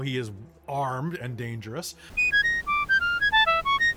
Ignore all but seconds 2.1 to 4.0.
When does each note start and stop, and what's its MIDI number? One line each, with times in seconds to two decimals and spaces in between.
2.17 2.29 99
2.32 2.41 92
2.43 2.60 94
2.67 2.83 86
2.89 3.00 91
3.01 3.20 89
3.21 3.28 92
3.32 3.44 81
3.46 3.60 76
3.65 3.79 85
3.80 3.90 94